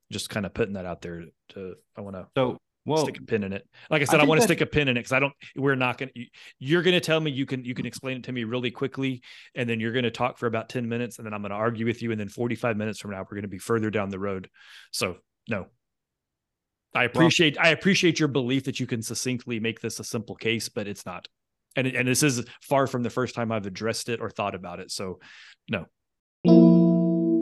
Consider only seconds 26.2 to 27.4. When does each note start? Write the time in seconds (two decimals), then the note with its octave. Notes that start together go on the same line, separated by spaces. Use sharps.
26.45 F3 A#3 E4